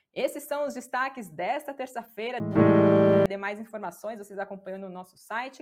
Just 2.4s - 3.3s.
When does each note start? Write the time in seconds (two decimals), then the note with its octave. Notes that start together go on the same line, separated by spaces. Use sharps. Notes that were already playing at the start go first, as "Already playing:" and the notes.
Already playing: A2 E3 G#3
2.55 A2 E3 G3 G#3